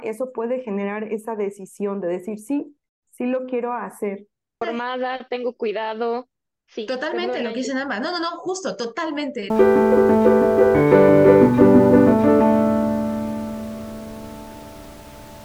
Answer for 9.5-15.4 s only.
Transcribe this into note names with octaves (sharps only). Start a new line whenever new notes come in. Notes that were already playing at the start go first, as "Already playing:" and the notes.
Already playing: A3
G4 B4
A3
B4
G4
A3
G4 B4
A3
G4 B4
D3
G3 D4 B4
D3
G3 D4 B4
B2
G3 B3 D4
B2
G3 B3 D4
A3
D4 A4
A3